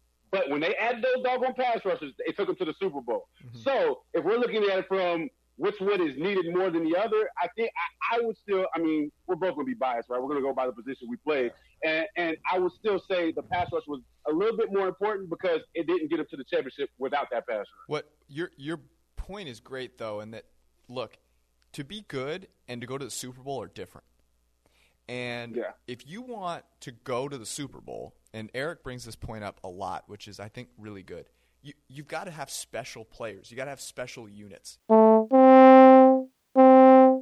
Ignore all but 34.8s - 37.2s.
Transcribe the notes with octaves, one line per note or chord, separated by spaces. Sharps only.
A3
C4
C4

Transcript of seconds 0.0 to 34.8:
But when they added those doggone pass rushers, it took them to the Super Bowl. So if we're looking at it from which one is needed more than the other, I think I, I would still. I mean, we're both going to be biased, right? We're going to go by the position we played, and and I would still say the pass rush was a little bit more important because it didn't get up to the championship without that pass rush. What your your point is great though, and that look to be good and to go to the Super Bowl are different. And yeah. if you want to go to the Super Bowl, and Eric brings this point up a lot, which is I think really good. You, you've got to have special players. You got to have special units.